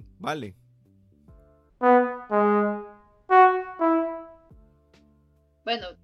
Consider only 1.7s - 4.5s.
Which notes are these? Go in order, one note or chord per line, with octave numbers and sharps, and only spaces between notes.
B3
G#3
F#4
E4